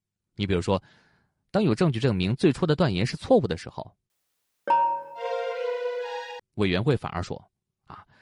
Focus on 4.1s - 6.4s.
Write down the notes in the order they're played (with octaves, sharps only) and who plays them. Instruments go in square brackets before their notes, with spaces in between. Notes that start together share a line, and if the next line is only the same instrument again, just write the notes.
[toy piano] C#5 A#5
[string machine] A#4 C5 F5
B4
G#5 A#5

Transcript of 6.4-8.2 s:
委员会反而说：“啊，